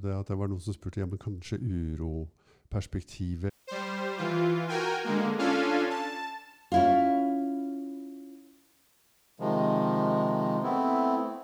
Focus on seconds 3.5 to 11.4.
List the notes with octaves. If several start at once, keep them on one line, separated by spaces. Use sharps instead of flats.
G3 C5
E3 F4
F#4 A#4 G5 G#5
D3 G#3 A#3
C#4 D4 F4 A4 F5 G#5
A5
C#4 E4 F4
C3 D#3 F3 G#3
A3 B3 C4 E4